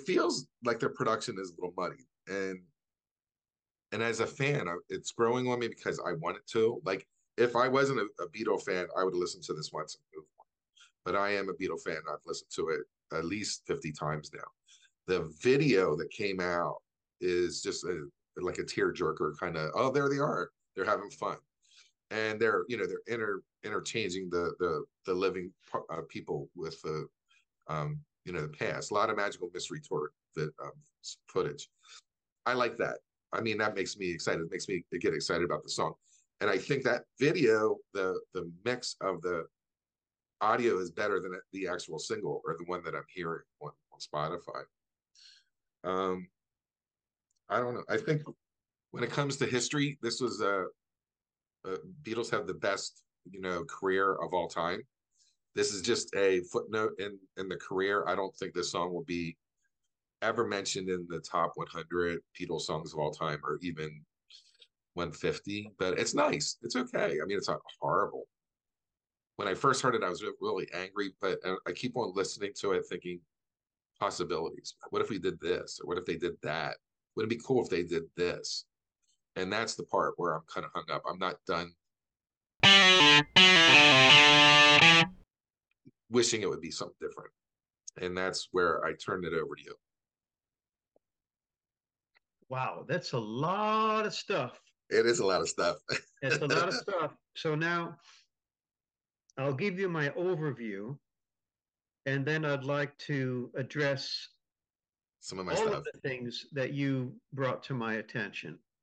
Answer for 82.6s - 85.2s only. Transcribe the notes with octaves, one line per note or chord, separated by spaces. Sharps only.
G3
F#3
D3
F#3
E3
C3
D3
C3
D3
E3